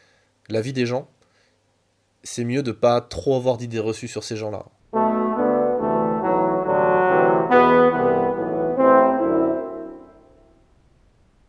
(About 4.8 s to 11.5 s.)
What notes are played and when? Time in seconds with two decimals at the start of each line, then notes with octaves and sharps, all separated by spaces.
4.94 B1 B2 A3
5.36 D2 D3 B3
5.79 D2 C3 E3 A3
6.21 B1 A2 E3 F#3
6.64 A1 G2 D3 F#3
7.07 D2 C3 E3
7.50 E2 B2 B3
7.92 C2 C3 E3 B3
8.35 B1 A2 E3 B3
8.77 A1 A2 E3 C4
9.20 F#2 D3 E4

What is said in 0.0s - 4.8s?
la vie des gens, c'est mieux de pas trop avoir d'idées reçues sur ces gens-là.